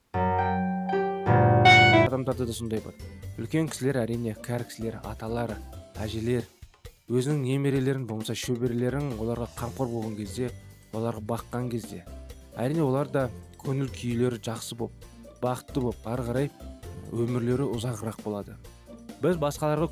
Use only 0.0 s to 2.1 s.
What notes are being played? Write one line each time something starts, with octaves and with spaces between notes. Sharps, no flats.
F#2
G5
G4 G5
D2 G2 A#2
F#5
E4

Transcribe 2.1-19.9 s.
адамдарда да сондай бар. Үлкен кісілер әрине кәрі кісілер аталар әжелер өзінің немерелерін болмаса шөберелерін оларға қамқор болған кезде оларға баққан кезде. Әрине олар да көңіл күйлері жақсы болып бақытты болып ары қарай өмірлері ұзағырақ болады. Біз басқаларға